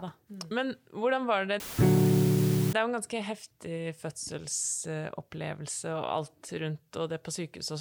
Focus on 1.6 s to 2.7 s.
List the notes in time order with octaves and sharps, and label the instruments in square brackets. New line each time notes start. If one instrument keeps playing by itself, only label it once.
[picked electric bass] A#2 D3 F#3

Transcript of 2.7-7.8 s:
Det er jo en ganske heftig fødselsopplevelse og alt rundt og det på sykehuset og